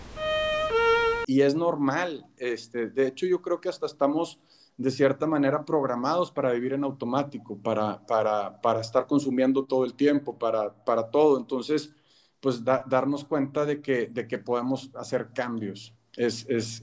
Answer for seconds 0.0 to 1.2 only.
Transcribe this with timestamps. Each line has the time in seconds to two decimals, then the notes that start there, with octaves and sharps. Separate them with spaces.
0.19 D#5
0.73 A#4